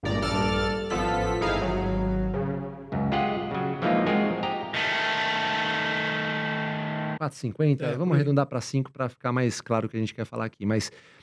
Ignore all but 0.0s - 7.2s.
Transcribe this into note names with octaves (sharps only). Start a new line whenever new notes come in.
G#1 G2 A#2 G#3 D5 A#5
A#1 G2 A4 D5 F6 A6
A1 F3 B3 F4 A4 B6
G#1 D#4 E4 G#4 F5
G#1 F#3
C#3
C#2 F#2
G#3 F4 G4 G#4 D#5 F#5
C#3 F#3
E3 F3 G#3 A#3 D#4 F4
G#3 C4 F4 F#4 A#4 G#5
G4 D#5 A#5
D#3 A3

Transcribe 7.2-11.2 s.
4,50. É, vamos aí. arredondar para 5 para ficar mais claro o que a gente quer falar aqui. Mas